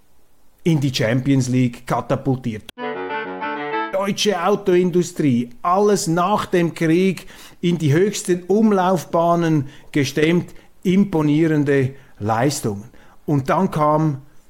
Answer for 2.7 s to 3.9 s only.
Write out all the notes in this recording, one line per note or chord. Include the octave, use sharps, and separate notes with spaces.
D3 B3
F#2
D3 A3 D4 A4
F#2
D3 A3 D4 A4
D3
A3 E4 A4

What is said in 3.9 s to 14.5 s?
Deutsche Autoindustrie, alles nach dem Krieg in die höchsten Umlaufbahnen gestemmt, imponierende Leistungen. Und dann kam